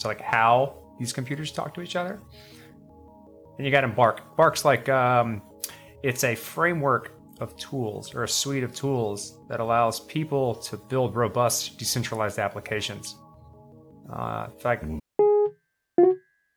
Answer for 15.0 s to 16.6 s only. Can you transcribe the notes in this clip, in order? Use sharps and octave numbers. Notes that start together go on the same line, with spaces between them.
G#4
F4
F#4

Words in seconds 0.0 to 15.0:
So like how these computers talk to each other. And you got Embark. Embark's like um, it's a framework of tools or a suite of tools that allows people to build robust decentralized applications. Uh, in fact,